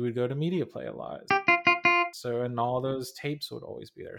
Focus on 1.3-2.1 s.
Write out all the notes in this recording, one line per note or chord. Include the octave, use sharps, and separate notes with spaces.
G4
F4
F4
F4